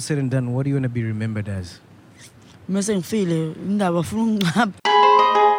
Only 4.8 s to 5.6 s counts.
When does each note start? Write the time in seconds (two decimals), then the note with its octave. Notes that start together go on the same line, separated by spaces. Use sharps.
4.85 G#4 B5
5.03 C5
5.19 D#5
5.35 G#4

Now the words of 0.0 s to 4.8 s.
said and done, what do you want to be remembered as? mase ngifile indaba afuna ungincapha